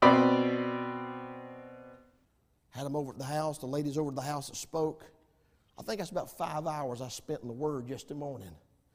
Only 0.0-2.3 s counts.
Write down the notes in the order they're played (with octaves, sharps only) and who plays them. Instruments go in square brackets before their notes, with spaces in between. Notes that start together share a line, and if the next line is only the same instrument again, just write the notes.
[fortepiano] B2 C4 D5 B5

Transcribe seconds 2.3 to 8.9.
Had them over at the house. The ladies over at the house that spoke. I think that's about five hours I spent in the Word yesterday morning